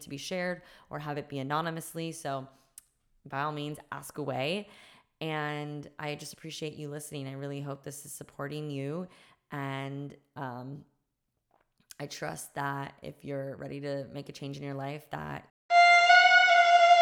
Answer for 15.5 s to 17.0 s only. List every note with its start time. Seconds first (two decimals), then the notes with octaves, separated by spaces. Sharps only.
15.72 F5
16.10 F#5
16.49 F5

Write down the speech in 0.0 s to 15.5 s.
to be shared or have it be anonymously. So by all means, ask away. And I just appreciate you listening. I really hope this is supporting you. And um, I trust that if you're ready to make a change in your life, that